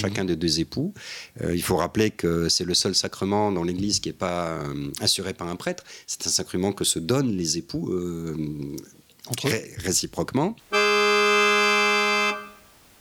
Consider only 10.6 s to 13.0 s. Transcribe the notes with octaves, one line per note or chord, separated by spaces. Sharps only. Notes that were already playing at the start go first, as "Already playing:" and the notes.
G#3 G#4 D6 E6 G6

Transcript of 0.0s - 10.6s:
chacun des deux époux. il faut rappeler que c'est le seul sacrement dans l'Église qui n'est pas assuré par un prêtre. C'est un sacrement que se donnent les époux Entre réciproquement.